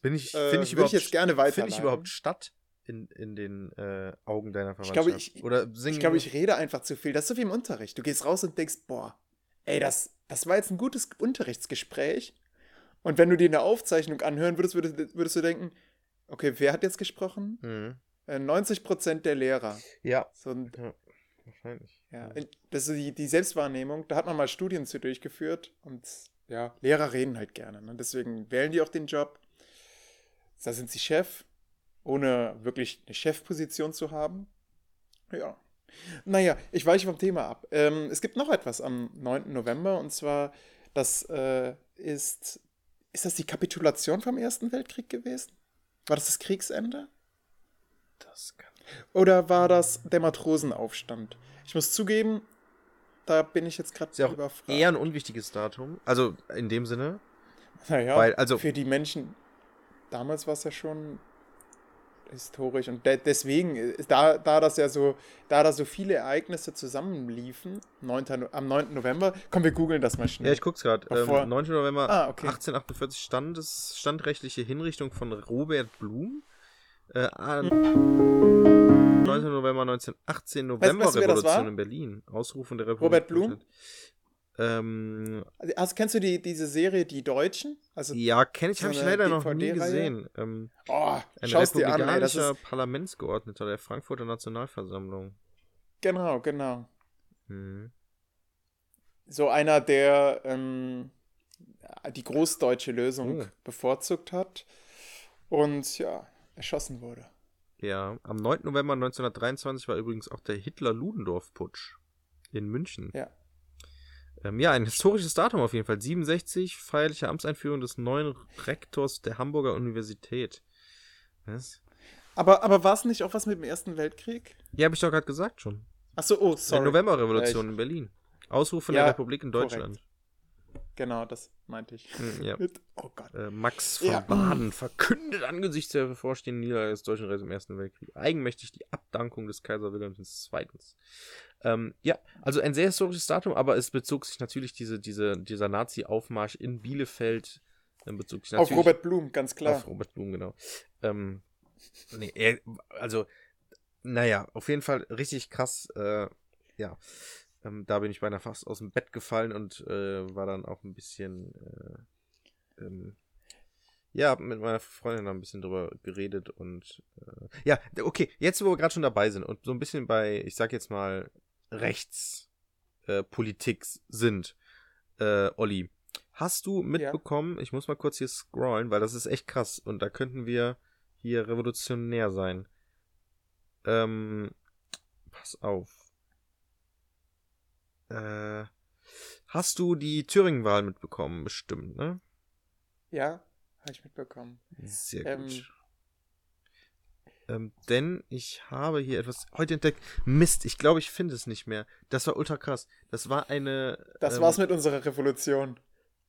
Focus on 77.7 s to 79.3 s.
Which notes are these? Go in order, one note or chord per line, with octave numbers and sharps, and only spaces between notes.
D#4
C#3
G#4
G#3
D#4
C#3